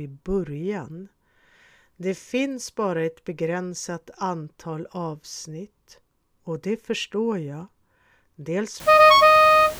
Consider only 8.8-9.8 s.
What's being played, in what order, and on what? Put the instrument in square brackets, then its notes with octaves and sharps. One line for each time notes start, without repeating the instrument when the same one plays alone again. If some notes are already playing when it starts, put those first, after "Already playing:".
[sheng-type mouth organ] D#5
D#5
C#6
D#5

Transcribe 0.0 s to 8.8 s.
i början. Det finns bara ett begränsat antal avsnitt och det förstår jag. Dels